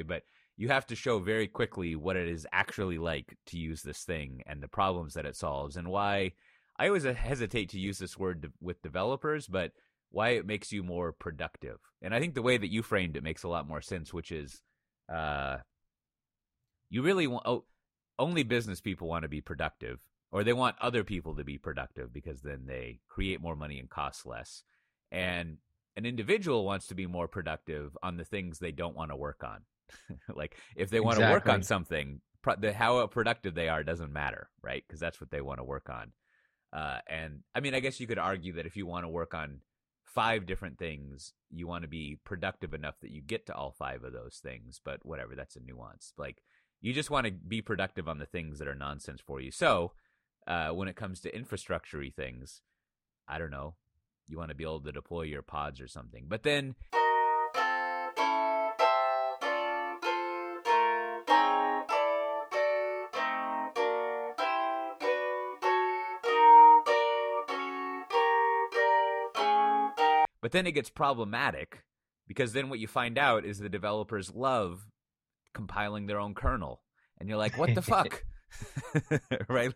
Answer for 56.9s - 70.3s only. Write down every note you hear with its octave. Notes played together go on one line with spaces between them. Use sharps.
F#4 A#4 D#5
C4 F4 A4
C#4 E4 A4
G4 C5 E5 A5
C#4 F4 A4 D5
F4 A4 C5
A3 C#4 F4 A#4
C4 D#4 G#4 C#5
E4 A4 D5
F#4 A4 D5
A3 C4 D#4
A#3 D4 F#4
E4 G4 C5
D4 F#4 B4
F#4 A4 C#5
D#4 F#4 A#4
D4 F#4 A#4 D5
C#4 F#4 A4 C#5
G4 A#4 C#5
G4 A#4 D5
A3 C#4 E4 G#4
D#4 G4 A#4